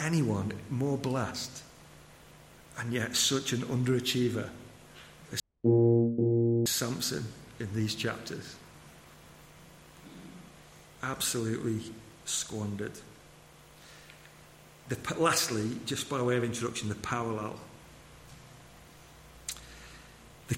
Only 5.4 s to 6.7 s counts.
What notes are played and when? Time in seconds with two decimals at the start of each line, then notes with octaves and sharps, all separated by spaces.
5.65 A#2
6.18 A#2